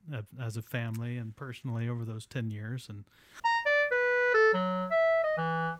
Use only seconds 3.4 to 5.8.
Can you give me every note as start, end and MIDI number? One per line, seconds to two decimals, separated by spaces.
3.45 3.59 82
3.66 3.84 74
3.91 4.34 71
4.34 4.53 69
4.54 4.86 54
4.91 5.23 76
5.24 5.37 75
5.38 5.71 52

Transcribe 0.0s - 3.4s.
as a family and personally over those 10 years and